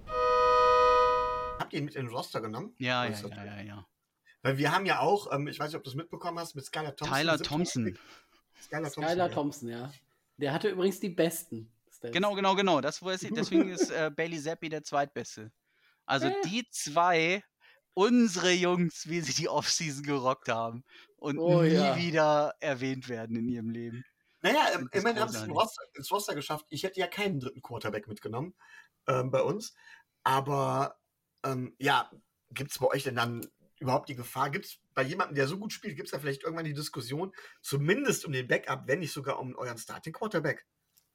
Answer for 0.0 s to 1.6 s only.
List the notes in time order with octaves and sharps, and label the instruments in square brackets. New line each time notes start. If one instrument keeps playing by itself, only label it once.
[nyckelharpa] B4 D#5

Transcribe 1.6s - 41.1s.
Habt ihr ihn mit in den Roster genommen? Ja, ja, ja, ja, ja. Weil wir haben ja auch, ähm, ich weiß nicht, ob du es mitbekommen hast, mit Skylar Thompson. Tyler Thompson. Skylar Thompson, Skylar Thompson, ja. Der hatte übrigens die besten. Stats. Genau, genau, genau. Das, deswegen ist äh, Bailey Zappi der zweitbeste. Also äh. die zwei, unsere Jungs, wie sie die Offseason gerockt haben und oh, nie ja. wieder erwähnt werden in ihrem Leben. Naja, immerhin haben sie es ins Roster, ins Roster geschafft. Ich hätte ja keinen dritten Quarterback mitgenommen ähm, bei uns. Aber ähm, ja, gibt's bei euch denn dann überhaupt die Gefahr? Gibt's bei jemandem, der so gut spielt, gibt's da vielleicht irgendwann die Diskussion, zumindest um den Backup, wenn nicht sogar um euren Starting Quarterback?